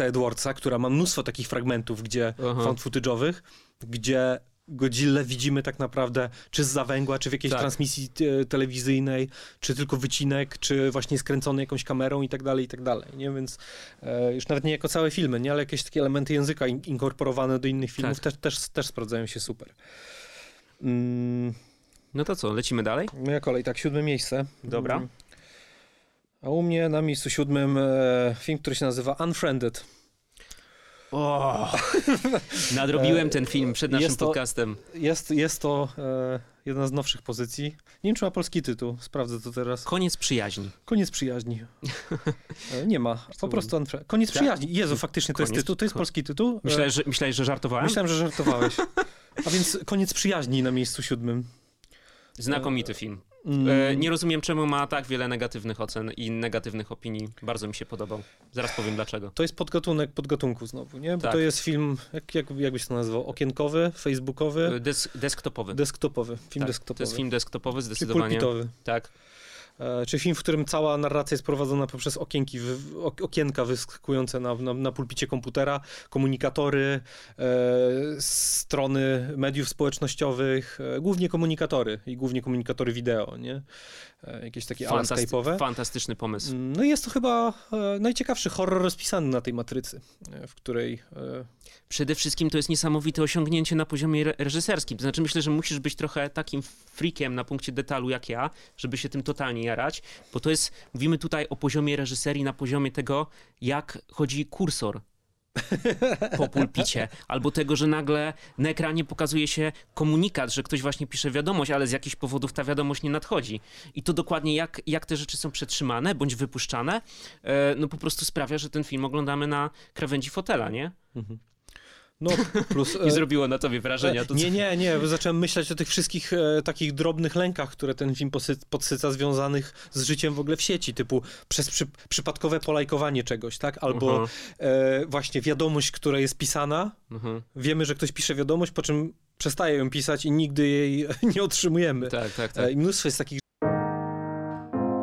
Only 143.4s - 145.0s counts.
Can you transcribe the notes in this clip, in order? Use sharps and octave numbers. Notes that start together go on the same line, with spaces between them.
G#2 D#3 A#3 D#4
G#2 G#3 C4 F4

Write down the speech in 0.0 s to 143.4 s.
Edwardsa, która ma mnóstwo takich fragmentów, gdzie Aha. found footage'owych, gdzie Godzilla widzimy tak naprawdę czy z zawęgła, czy w jakiejś tak. transmisji te, telewizyjnej, czy tylko wycinek, czy właśnie skręcony jakąś kamerą i tak dalej, i tak dalej, nie? Więc e, już nawet nie jako całe filmy, nie? Ale jakieś takie elementy języka in, inkorporowane do innych filmów tak. też, też, też sprawdzają się super. Mm. No to co, lecimy dalej? Moja kolej, tak, siódme miejsce. Dobra. Mm. A u mnie na miejscu siódmym e, film, który się nazywa Unfriended. O, nadrobiłem ten film przed naszym jest to, podcastem. Jest, jest to e, jedna z nowszych pozycji. Nie wiem, czy ma polski tytuł. Sprawdzę to teraz. Koniec przyjaźni. Koniec przyjaźni. E, nie ma. Po prostu Koniec tak? przyjaźni. Jezu, faktycznie to Koniec, jest tytuł. To jest polski tytuł. Myślałeś, że, myślałeś, że żartowałem? Myślałem, że żartowałeś. A więc Koniec przyjaźni na miejscu siódmym. Znakomity film. Mm. E, nie rozumiem, czemu ma tak wiele negatywnych ocen i negatywnych opinii. Bardzo mi się podobał. Zaraz powiem dlaczego. To jest podgatunek podgatunku znowu, nie? Bo tak. to jest film, jak, jak, jak byś to nazwał? Okienkowy, facebookowy? E, des desktopowy. Desktopowy, film tak, desktopowy. To jest film desktopowy zdecydowanie. Czy Tak. E, czy film, w którym cała narracja jest prowadzona poprzez okienki, okienka wyskakujące na, na, na pulpicie komputera, komunikatory, e, strony mediów społecznościowych, e, głównie komunikatory i głównie komunikatory wideo, nie? Jakieś takie Fantasty skype'owe. Fantastyczny pomysł. No jest to chyba najciekawszy horror rozpisany na tej matrycy, w której... Przede wszystkim to jest niesamowite osiągnięcie na poziomie reżyserskim. To znaczy myślę, że musisz być trochę takim freakiem na punkcie detalu jak ja, żeby się tym totalnie jarać, bo to jest, mówimy tutaj o poziomie reżyserii na poziomie tego, jak chodzi kursor po pulpicie, albo tego, że nagle na ekranie pokazuje się komunikat, że ktoś właśnie pisze wiadomość, ale z jakichś powodów ta wiadomość nie nadchodzi. I to dokładnie jak, jak te rzeczy są przetrzymane bądź wypuszczane, e, no po prostu sprawia, że ten film oglądamy na krawędzi fotela, nie? Mhm. No, plus, nie zrobiło na tobie wrażenia. To nie, nie, nie. Zacząłem myśleć o tych wszystkich e, takich drobnych lękach, które ten film podsyca, związanych z życiem w ogóle w sieci, typu przez przy, przypadkowe polajkowanie czegoś, tak? Albo e, właśnie wiadomość, która jest pisana. Wiemy, że ktoś pisze wiadomość, po czym przestaje ją pisać i nigdy jej nie otrzymujemy. Tak, tak, tak. I mnóstwo jest takich